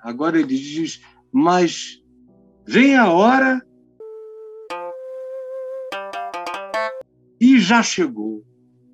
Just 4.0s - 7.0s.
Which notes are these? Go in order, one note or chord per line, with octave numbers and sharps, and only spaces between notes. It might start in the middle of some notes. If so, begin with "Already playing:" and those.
Already playing: A4
F3 C5
G3 D5
G3 F5
F3 F5
F3
G3 D5
D5
A3 C5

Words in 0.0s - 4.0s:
Agora ele diz, mas vem a hora